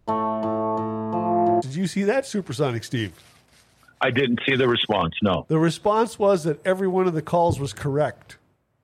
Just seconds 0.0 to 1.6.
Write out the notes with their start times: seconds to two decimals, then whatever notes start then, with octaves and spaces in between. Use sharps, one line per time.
0.08 A2 A3
0.43 A2
0.77 A2
1.12 F3
1.46 A2